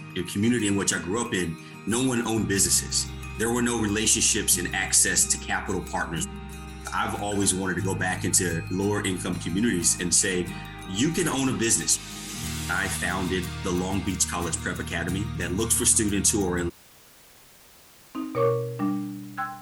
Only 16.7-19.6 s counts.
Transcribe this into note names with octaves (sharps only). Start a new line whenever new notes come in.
C4 D#4
B2 A#4 C#5 C#6 D6
G3 D4
G5 C6 E6 F#6 G#6